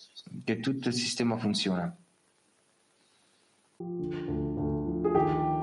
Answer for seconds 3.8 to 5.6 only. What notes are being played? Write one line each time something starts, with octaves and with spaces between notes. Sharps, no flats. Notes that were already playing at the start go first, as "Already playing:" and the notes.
Already playing: F3 G4
D3
D2
D2
F3
G#4
D#3 G4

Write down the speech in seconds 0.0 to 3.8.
che tutto il sistema funziona.